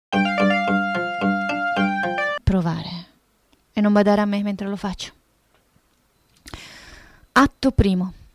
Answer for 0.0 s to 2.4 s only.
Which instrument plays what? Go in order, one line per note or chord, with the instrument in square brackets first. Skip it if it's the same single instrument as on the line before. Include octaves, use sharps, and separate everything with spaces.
[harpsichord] G2 [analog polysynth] G5
[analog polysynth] F5
[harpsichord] G2 [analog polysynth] D5
[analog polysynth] F5
[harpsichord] G2
F3
G2
D4
[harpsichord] G2 [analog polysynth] G5
[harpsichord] F3
[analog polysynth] D5